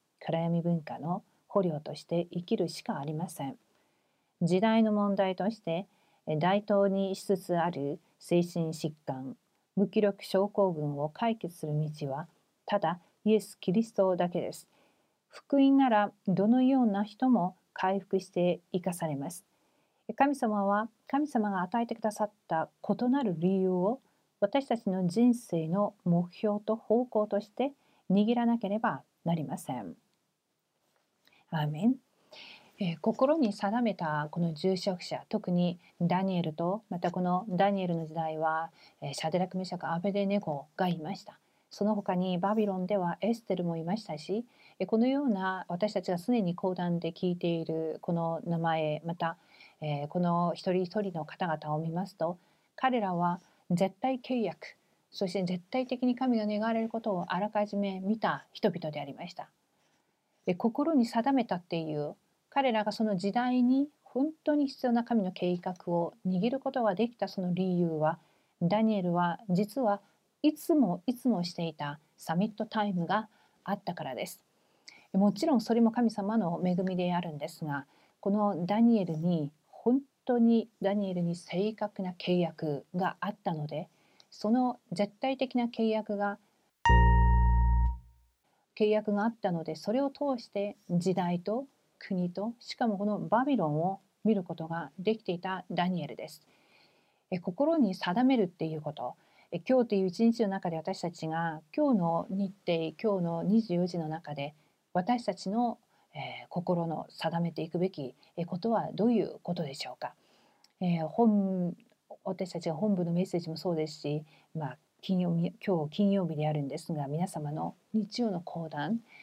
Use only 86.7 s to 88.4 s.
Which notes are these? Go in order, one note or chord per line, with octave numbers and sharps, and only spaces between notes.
A#1 A#5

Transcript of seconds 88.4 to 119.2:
契約があったのでそれを通して時代と国としかもこのバビロンを見ることができていたダニエルです。え心に定めるっていうこと え今日という一日の中で私たちが今日の日程今日の24時の中で 私たちの、えー、心の定めていくべきことはどういうことでしょうか。えー、本私たちが本部のメッセージもそうですし、まあ、金曜日今日金曜日であるんですが皆様の日曜の講談